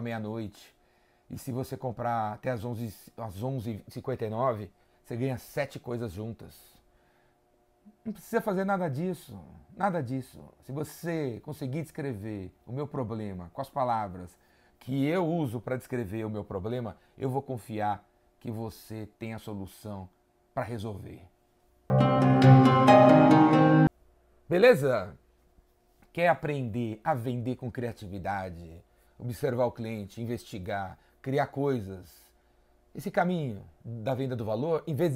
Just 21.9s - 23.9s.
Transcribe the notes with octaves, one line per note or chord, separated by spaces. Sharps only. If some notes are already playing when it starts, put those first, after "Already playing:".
Already playing: C2 C5
C4
C2
C3
C4
C2 D#5 G#5
D#3
D#3
C4